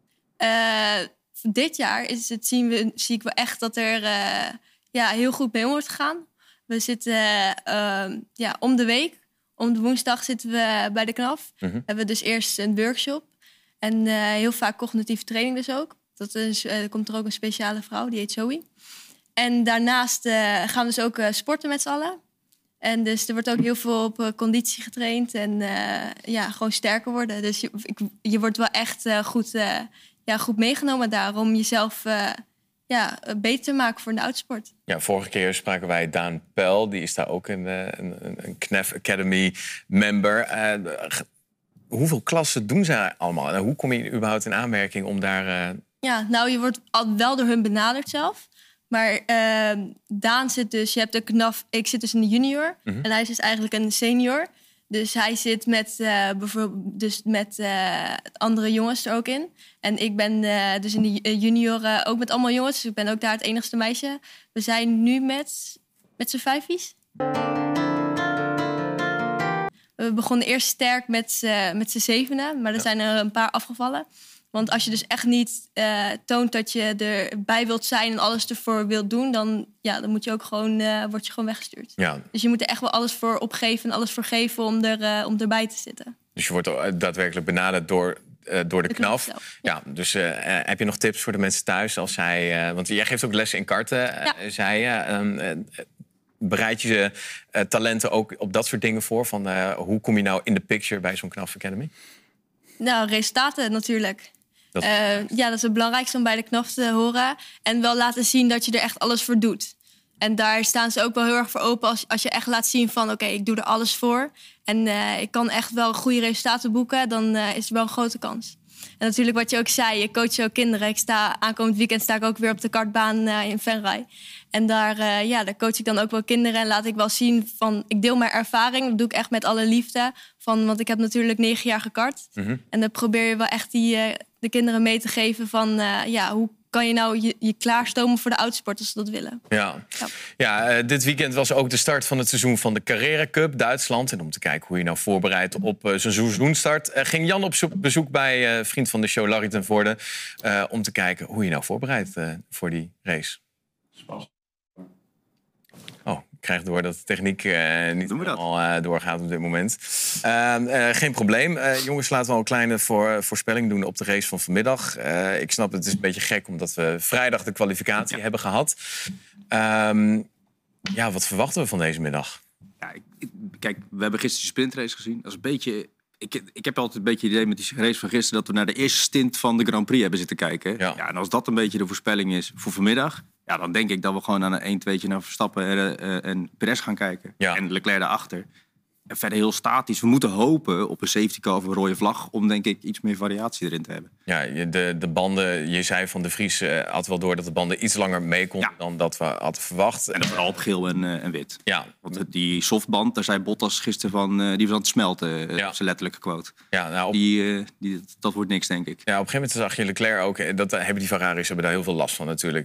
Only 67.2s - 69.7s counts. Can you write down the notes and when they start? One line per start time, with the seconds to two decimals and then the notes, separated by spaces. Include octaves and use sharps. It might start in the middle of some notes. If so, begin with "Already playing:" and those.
Already playing: D3 C4
67.34 A#3 D4
67.55 D3
67.75 F3 E4
67.96 A#3
68.16 D3 F4
68.37 D3
68.57 A#3 E4
68.78 F3
68.98 A#3 F4
69.19 A#3
69.39 E3 G4